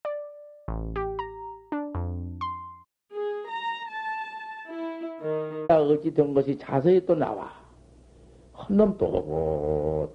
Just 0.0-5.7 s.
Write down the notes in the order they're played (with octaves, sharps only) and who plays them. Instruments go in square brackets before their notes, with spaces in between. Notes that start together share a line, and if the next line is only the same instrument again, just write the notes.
[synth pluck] D5
A1
G4
A#5
D4
F2
C6
[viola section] G#4
A#5
A5
E4
D#3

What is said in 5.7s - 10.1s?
어찌 된 것이 자세히 또 나와. 헌놈 또 오고,